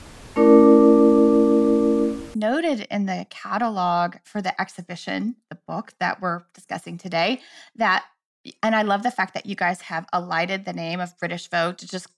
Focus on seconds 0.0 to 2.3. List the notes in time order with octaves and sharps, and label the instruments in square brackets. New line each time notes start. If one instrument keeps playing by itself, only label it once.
[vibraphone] A3 C#4 E4 A#4 D5 D6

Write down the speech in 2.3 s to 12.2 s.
noted in the catalog for the exhibition, the book that we're discussing today, that, and I love the fact that you guys have alighted the name of British Vogue to just